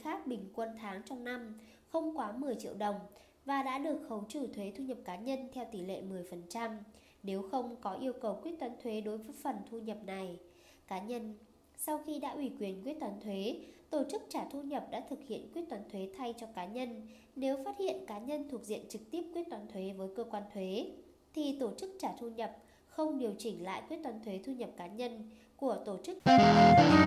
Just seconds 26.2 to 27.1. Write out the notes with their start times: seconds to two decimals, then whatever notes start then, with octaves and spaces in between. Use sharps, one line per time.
26.27 C4 F5
26.39 E2 G#3
26.54 F5
26.78 E3 D4
26.89 F#2 D4 D#4